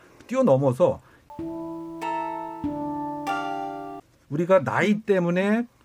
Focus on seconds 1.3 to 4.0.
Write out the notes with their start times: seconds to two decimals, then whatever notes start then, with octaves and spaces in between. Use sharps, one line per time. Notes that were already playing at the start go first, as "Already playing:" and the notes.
Already playing: D5 A5
1.39 E4
2.02 A4 E5 A#5
2.64 D4
3.27 G4 D5 F5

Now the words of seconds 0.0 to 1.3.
뛰어넘어서